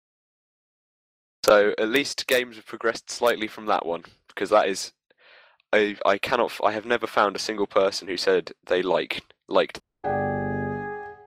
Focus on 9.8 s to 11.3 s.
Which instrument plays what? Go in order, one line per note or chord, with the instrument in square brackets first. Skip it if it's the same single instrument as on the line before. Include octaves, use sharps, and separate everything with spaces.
[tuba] G1 [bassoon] G#4 [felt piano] D5 F#5 G5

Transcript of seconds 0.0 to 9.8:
So at least games have progressed slightly from that one because that is, I I cannot I have never found a single person who said they liked liked